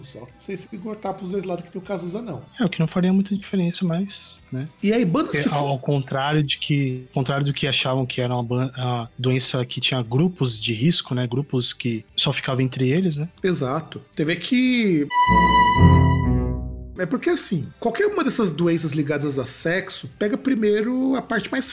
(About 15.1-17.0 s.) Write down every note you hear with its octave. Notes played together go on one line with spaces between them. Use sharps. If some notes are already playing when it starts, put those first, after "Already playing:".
Already playing: B5
B1 A2 F3
G1 F2 C3 E3
B1 B2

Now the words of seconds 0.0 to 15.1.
Só que não sei se ele cortar pros dois lados que o caso usa, não. É, o que não faria muita diferença, mas, né? E aí, bandas É, que ao, ao contrário de que, ao contrário do que achavam que era uma, uma doença que tinha grupos de risco, né? Grupos que só ficavam entre eles, né? Exato. Teve que.